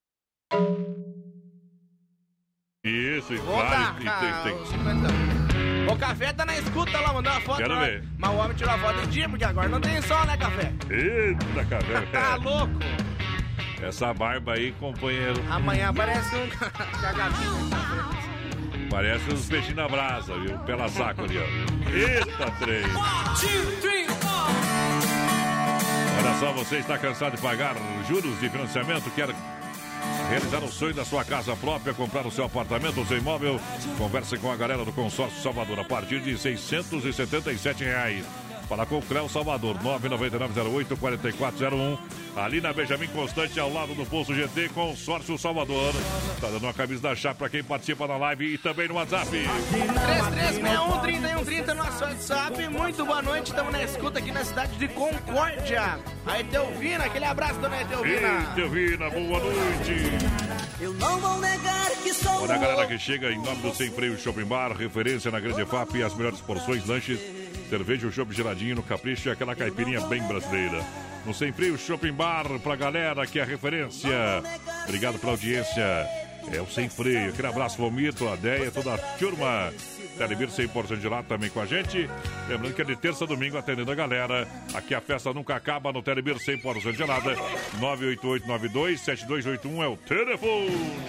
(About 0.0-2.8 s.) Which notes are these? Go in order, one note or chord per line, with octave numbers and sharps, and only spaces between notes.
F3 F#3 G#4 D5 E5 B5